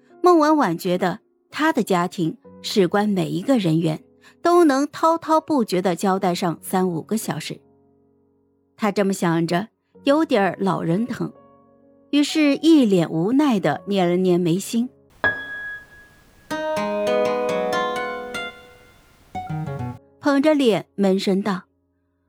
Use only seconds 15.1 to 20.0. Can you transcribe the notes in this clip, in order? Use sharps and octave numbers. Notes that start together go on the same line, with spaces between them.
G#6
D#4
G#3
B3
G#3
F#3
F4
F#5
F5
F#5
D#3
C#3
B2